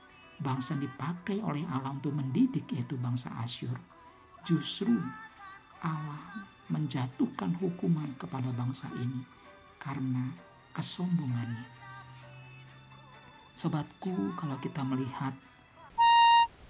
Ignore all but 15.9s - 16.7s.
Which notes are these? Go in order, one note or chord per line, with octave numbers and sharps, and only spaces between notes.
A#5